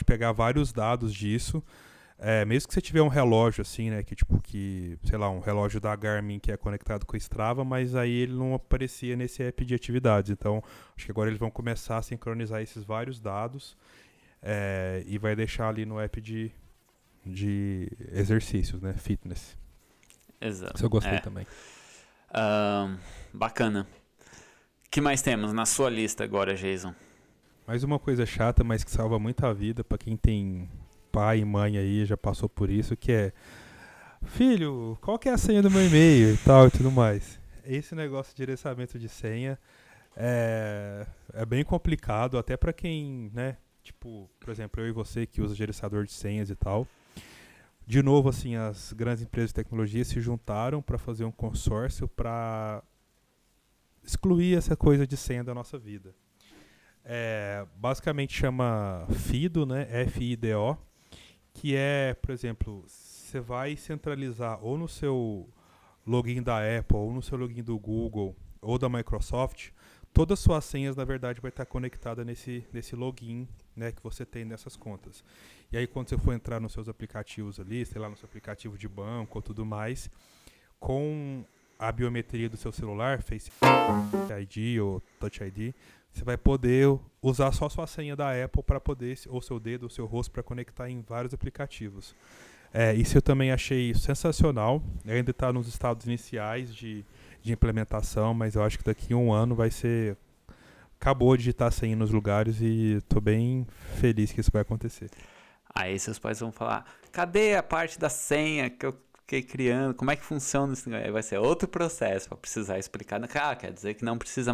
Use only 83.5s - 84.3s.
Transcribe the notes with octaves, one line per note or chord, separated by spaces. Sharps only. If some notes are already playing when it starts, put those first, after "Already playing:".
C3 A#3 C4 D4 F4 A4
G#2 G#3
G3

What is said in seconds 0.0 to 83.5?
pegar vários dados disso. É, mesmo que você tiver um relógio assim, né, que tipo que, sei lá, um relógio da Garmin que é conectado com o Strava, mas aí ele não aparecia nesse app de atividades. Então, acho que agora eles vão começar a sincronizar esses vários dados é, e vai deixar ali no app de, de exercícios, né, fitness. Exato. Isso eu gostei é. também. Uh, bacana que mais temos na sua lista agora, Jason? Mais uma coisa chata, mas que salva muita vida para quem tem pai e mãe aí, já passou por isso, que é filho, qual que é a senha do meu e-mail e tal e tudo mais. Esse negócio de gerenciamento de senha é, é bem complicado, até para quem, né, tipo, por exemplo, eu e você que usa gerenciador de senhas e tal. De novo, assim, as grandes empresas de tecnologia se juntaram para fazer um consórcio para excluir essa coisa de senha da nossa vida. É, basicamente chama FIDO, né? F-I-D-O, que é, por exemplo, você vai centralizar ou no seu login da Apple, ou no seu login do Google, ou da Microsoft, todas as suas senhas, na verdade, vai estar conectada nesse, nesse login né, que você tem nessas contas. E aí, quando você for entrar nos seus aplicativos ali, sei lá, no seu aplicativo de banco ou tudo mais, com a biometria do seu celular, Face